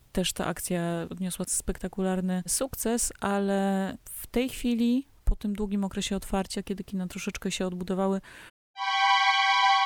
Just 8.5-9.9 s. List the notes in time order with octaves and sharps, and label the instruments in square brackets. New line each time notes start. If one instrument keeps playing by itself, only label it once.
[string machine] G5 B5 C#6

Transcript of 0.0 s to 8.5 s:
Też ta akcja odniosła spektakularny sukces, ale w tej chwili, po tym długim okresie otwarcia, kiedy kina troszeczkę się odbudowały,